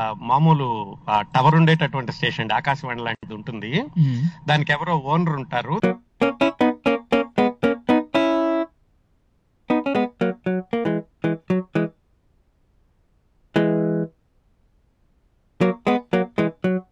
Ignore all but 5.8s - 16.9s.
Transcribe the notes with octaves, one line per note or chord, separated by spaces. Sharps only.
F#3 A#3
A#3 C#4
C#4 E4
B3 D#4
A#3 C#4
A#3 C#4
G#3 B3
A#3 C#4
B3 D#4
C#4 E4
B3 D#4
C#4
G#3 B3
F#3 A#3
F#3
A#3
E3 G#3
E3 G#3
F#3
E3 G#3
E3 G#3
F#3 A#3
G#3 B3
F#3 A#3
E3 G#3
F#3